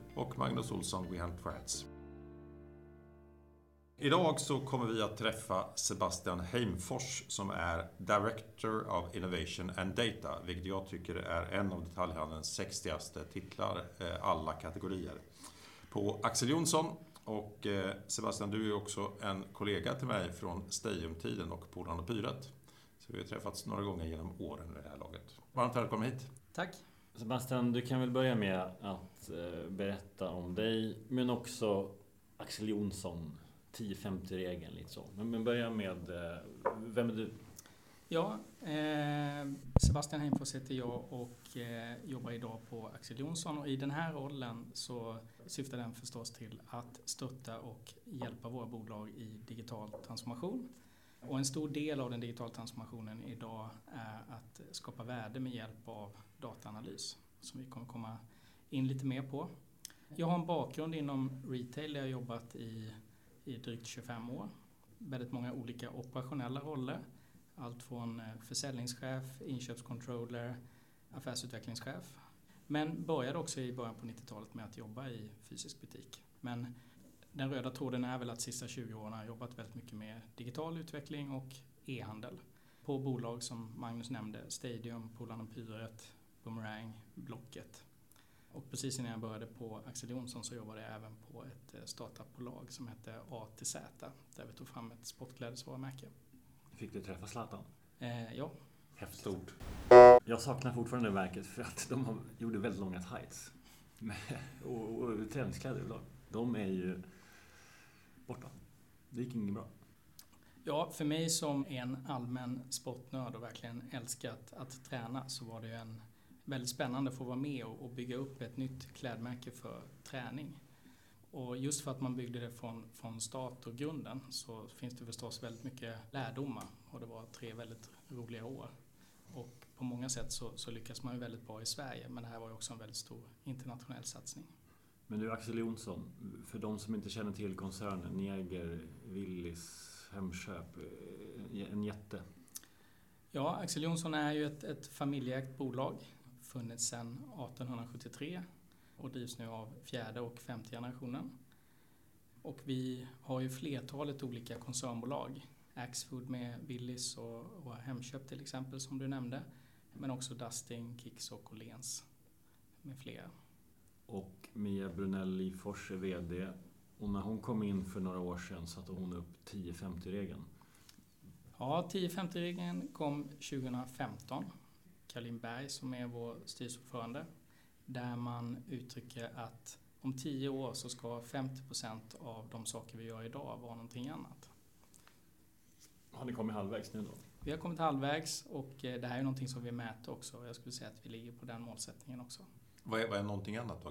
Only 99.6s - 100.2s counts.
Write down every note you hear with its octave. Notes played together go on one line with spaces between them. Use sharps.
B2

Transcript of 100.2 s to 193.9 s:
Jag saknar fortfarande verket för att de gjorde väldigt långa tights. Men- och, och träningskläder överlag. De är ju borta. Det gick inget bra. Ja, för mig som en allmän sportnörd och verkligen älskat att träna så var det ju en väldigt spännande att få vara med och och bygga upp ett nytt klädmärke för träning. Och just för att man byggde det från, från start och grunden så finns det förstås väldigt mycket lärdomar och det var tre väldigt roliga år. Och på många sätt så, så lyckas man ju väldigt bra i Sverige men det här var ju också en väldigt stor internationell satsning. Men du Axel Jonsson, för de som inte känner till koncernen, Neger, Willys, Hemköp, eh, en jätte. Ja, Axel Jonsson är ju ett, ett familjeägt bolag. Funnits sedan 1873 och drivs nu av fjärde och femte generationen. Och vi har ju flertalet olika koncernbolag. Axfood med Willys och, och Hemköp till exempel som du nämnde. Men också Dustin, Kicks och Åhléns med flera. Och Mia Brunelli Fors är VD. Och när hon kom in för några år sedan satte hon upp 10-50-regeln. Ja, 10-50-regeln kom 2015. Caroline Berg som är vår styrelseordförande. Där man uttrycker att om 10 år så ska 50% av de saker vi gör idag vara någonting annat. Har ni kommit halvvägs nu då? Vi har kommit halvvägs och eh, det här är någonting som vi mäter också. Jag skulle säga att vi ligger på den målsättningen också. Vad är, vad är någonting annat då?